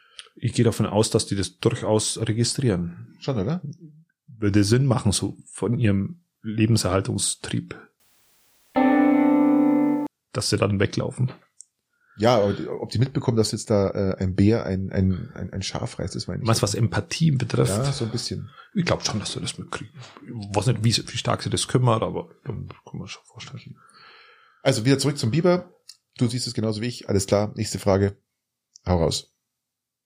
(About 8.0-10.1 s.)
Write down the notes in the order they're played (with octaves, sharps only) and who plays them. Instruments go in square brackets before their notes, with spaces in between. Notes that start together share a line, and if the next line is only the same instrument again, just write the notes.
[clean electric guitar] D3 B3 D4 [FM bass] C4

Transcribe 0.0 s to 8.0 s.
Ich gehe davon aus, dass die das durchaus registrieren. Schon, oder? Würde Sinn machen, so von ihrem Lebenserhaltungstrieb,